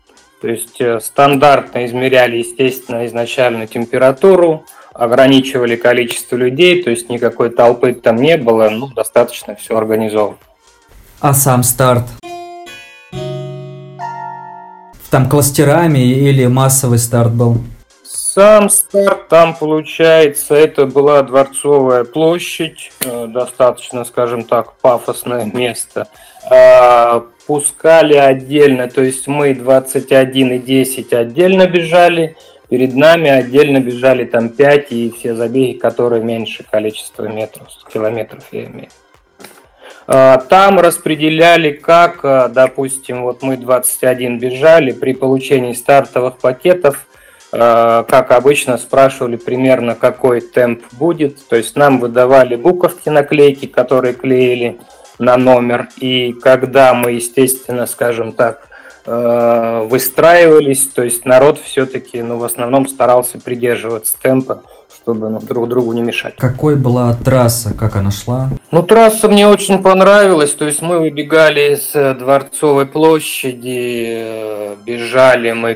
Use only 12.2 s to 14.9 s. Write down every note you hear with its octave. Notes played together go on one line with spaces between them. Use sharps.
F4 F5
B4 C#5 A5
C#3 F#3 D#4 F4
F5 A5 A#5